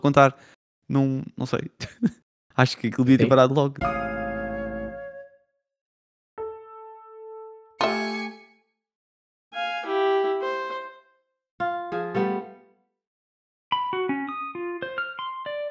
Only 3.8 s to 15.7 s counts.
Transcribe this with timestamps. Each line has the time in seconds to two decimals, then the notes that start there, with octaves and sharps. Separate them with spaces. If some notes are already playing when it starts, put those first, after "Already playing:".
3.81 A1 G#2 C3 C#5 F5 D#6
6.38 A4
7.81 A3 F4 G4 E5 G#5 C#7
9.53 F5 G#5
9.85 E4 G4
10.41 C5
11.60 F4
11.92 F3 G#4
12.15 G3 A3 B3
13.72 B5
13.93 F#4
14.09 C#4
14.29 D#6
14.55 F4
14.82 C5
14.98 F6
15.19 C6
15.46 D5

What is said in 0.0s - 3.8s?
a contar. Não, não sei. Acho que aquilo devia ter parado logo.